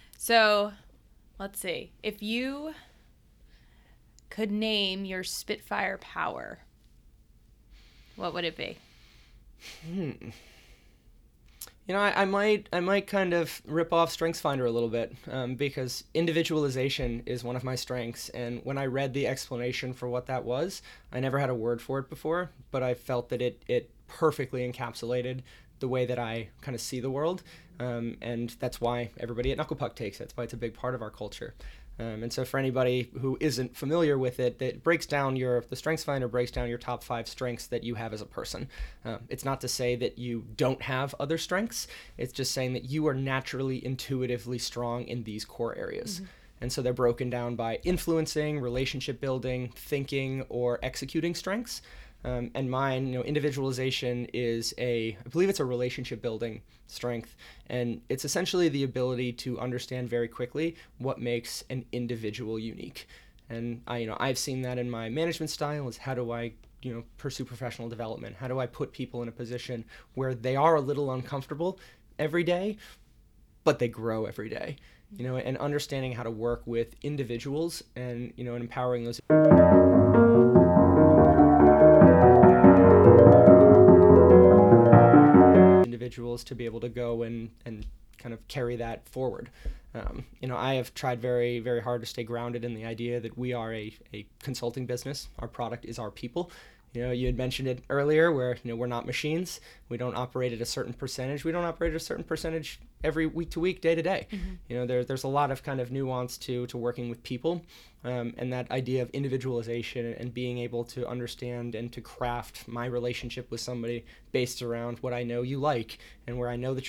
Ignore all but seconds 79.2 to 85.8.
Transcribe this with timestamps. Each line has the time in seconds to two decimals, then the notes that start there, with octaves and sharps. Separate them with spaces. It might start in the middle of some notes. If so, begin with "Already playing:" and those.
79.30 D#3
79.45 D5
79.51 F2
79.58 D#5
79.71 F#2
79.92 G#1
80.14 A#3
80.35 B2
80.55 F2 D#5
80.76 F#1
80.97 D#3
81.10 D#5
81.17 D#2
81.25 F5
81.38 D3 F#5
81.52 F#5
81.59 D2
81.67 D#5
81.80 D#3 D#5
81.94 D5
82.01 F2
82.08 B4
82.21 B2 F#5
82.36 F5
82.43 B1
82.49 F5
82.64 F#2 D5
82.77 A#4
82.84 F#1
82.91 G#4
83.04 A#2 B4
83.19 D5
83.26 A#1
83.32 D#5
83.47 F#2 D#5
83.61 G#4
83.67 G#1
83.75 F#4
83.88 F2 F#4
84.02 G#4
84.09 F1
84.16 B4
84.30 F#3 B4
84.44 D5
84.50 G#2
84.58 G#5
84.71 A#2 A#4
84.86 D5
84.92 A#1
84.99 D5
85.13 D3
85.27 F#5
85.34 F#2
85.40 D#5
85.55 F#3 D5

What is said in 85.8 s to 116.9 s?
individuals to be able to go and, and kind of carry that forward. Um, you know, I have tried very, very hard to stay grounded in the idea that we are a, a consulting business. Our product is our people. You know, you had mentioned it earlier where, you know, we're not machines. We don't operate at a certain percentage. We don't operate at a certain percentage every week to week, day to day. Mm-hmm. You know, there, there's a lot of kind of nuance to, to working with people um, and that idea of individualization and being able to understand and to craft my relationship with somebody based around what I know you like and where I know that